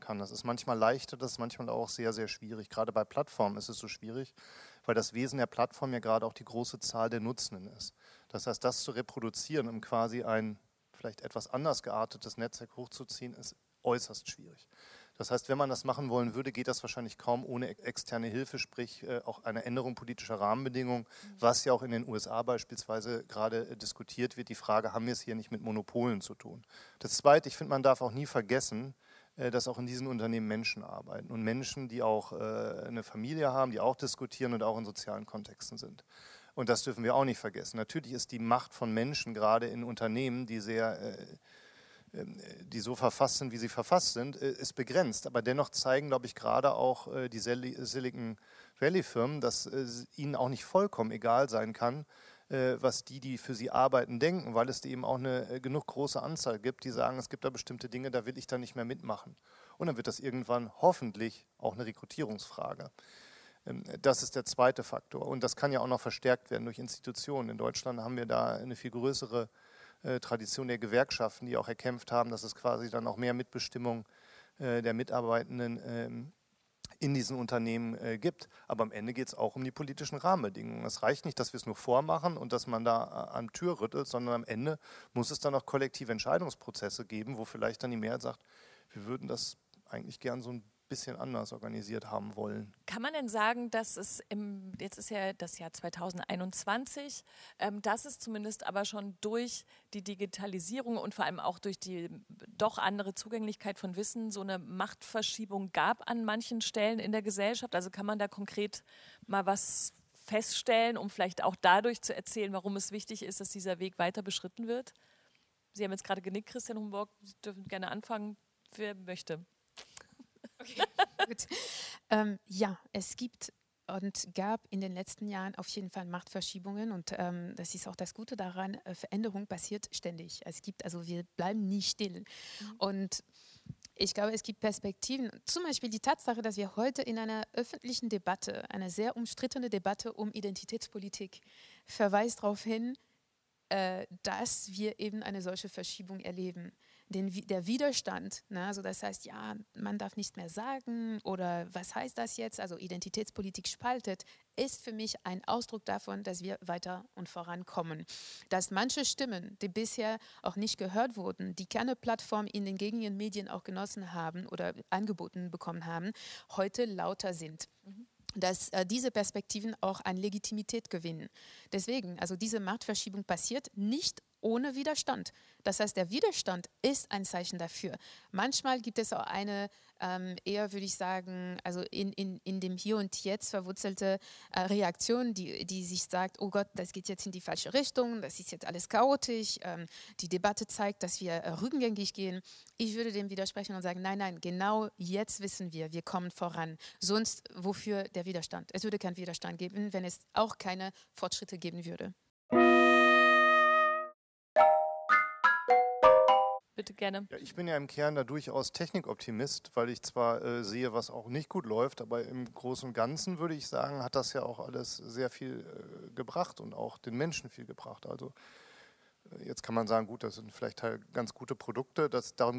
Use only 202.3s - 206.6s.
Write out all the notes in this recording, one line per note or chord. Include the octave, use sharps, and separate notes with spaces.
B3 F4 D#5
D#5 F5 G5 A#5 E6
D#6 F6 F#6 A6 C7
B5 E6 F6 G#6
B4 F#5
C5 D#5 A#5 B5 D6
G5 B5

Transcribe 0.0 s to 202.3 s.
kann. Das ist manchmal leichter, das ist manchmal auch sehr, sehr schwierig. Gerade bei Plattformen ist es so schwierig, weil das Wesen der Plattform ja gerade auch die große Zahl der Nutzenden ist. Das heißt, das zu reproduzieren, um quasi ein vielleicht etwas anders geartetes Netzwerk hochzuziehen, ist äußerst schwierig. Das heißt, wenn man das machen wollen würde, geht das wahrscheinlich kaum ohne externe Hilfe, sprich äh, auch eine Änderung politischer Rahmenbedingungen, was ja auch in den USA beispielsweise gerade äh, diskutiert wird. Die Frage, haben wir es hier nicht mit Monopolen zu tun? Das Zweite, ich finde, man darf auch nie vergessen, äh, dass auch in diesen Unternehmen Menschen arbeiten und Menschen, die auch eine Familie haben, die auch diskutieren und auch in sozialen Kontexten sind. Und das dürfen wir auch nicht vergessen. Natürlich ist die Macht von Menschen gerade in Unternehmen, die sehr die so verfasst sind, wie sie verfasst sind, äh, ist begrenzt. Aber dennoch zeigen, glaube ich, gerade auch äh, die Silicon Valley-Firmen, dass äh, ihnen auch nicht vollkommen egal sein kann, was die, die für sie arbeiten, denken, weil es eben auch eine genug große Anzahl gibt, die sagen, es gibt da bestimmte Dinge, da will ich dann nicht mehr mitmachen. Und dann wird das irgendwann hoffentlich auch eine Rekrutierungsfrage. Ähm, das ist der zweite Faktor. Und das kann ja auch noch verstärkt werden durch Institutionen. In Deutschland haben wir da eine viel größere äh, Tradition der Gewerkschaften, die auch erkämpft haben, dass es quasi dann auch mehr Mitbestimmung äh, der Mitarbeitenden ähm, in diesen Unternehmen äh, gibt. Aber am Ende geht es auch um die politischen Rahmenbedingungen. Es reicht nicht, dass wir es nur vormachen und dass man da an Tür rüttelt, sondern am Ende muss es dann auch kollektive Entscheidungsprozesse geben, wo vielleicht dann die Mehrheit sagt, wir würden das eigentlich gern so ein bisschen anders organisiert haben wollen. Kann man denn sagen, dass es im, jetzt ist ja das Jahr 2021, ähm, dass es zumindest aber schon durch die Digitalisierung und vor allem auch durch die doch andere Zugänglichkeit von Wissen so eine Machtverschiebung gab an manchen Stellen in der Gesellschaft? Also kann man da konkret mal was feststellen, um vielleicht auch dadurch zu erzählen, warum es wichtig ist, dass dieser Weg weiter beschritten wird? Sie haben jetzt gerade genickt, Christian Humborg, Sie dürfen gerne anfangen, wer möchte. Okay, gut. ähm, ja, es gibt und gab in den letzten Jahren auf jeden Fall Machtverschiebungen und ähm, das ist auch das Gute daran, äh, Veränderung passiert ständig. Es gibt, also wir bleiben nie still. Mhm. Und ich glaube, es gibt Perspektiven, zum Beispiel die Tatsache, dass wir heute in einer öffentlichen Debatte, eine sehr umstrittene Debatte um Identitätspolitik, verweist darauf hin, äh, dass wir eben eine solche Verschiebung erleben. Den, der Widerstand, ne, also das heißt, ja, man darf nichts mehr sagen oder was heißt das jetzt, also Identitätspolitik spaltet, ist für mich ein Ausdruck davon, dass wir weiter und vorankommen. Dass manche Stimmen, die bisher auch nicht gehört wurden, die keine Plattform in den gängigen Medien auch genossen haben oder angeboten bekommen haben, heute lauter sind. Mhm dass äh, diese Perspektiven auch an Legitimität gewinnen. Deswegen, also diese Machtverschiebung passiert nicht ohne Widerstand. Das heißt, der Widerstand ist ein Zeichen dafür. Manchmal gibt es auch eine ähm, eher, würde ich sagen, also in, in, in dem Hier und Jetzt verwurzelte äh, Reaktion, die, die sich sagt, oh Gott, das geht jetzt in die falsche Richtung, das ist jetzt alles chaotisch, ähm, die Debatte zeigt, dass wir äh, rückgängig gehen. Ich würde dem widersprechen und sagen, nein, nein, genau jetzt wissen wir, wir kommen voran. Sonst wofür der Widerstand? Es würde keinen Widerstand geben, wenn es auch keine Fortschritte geben würde.